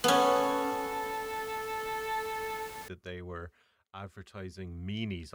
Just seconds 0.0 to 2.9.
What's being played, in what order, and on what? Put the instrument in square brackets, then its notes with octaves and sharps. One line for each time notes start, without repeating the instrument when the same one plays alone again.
[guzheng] B3 C#4 [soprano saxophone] A4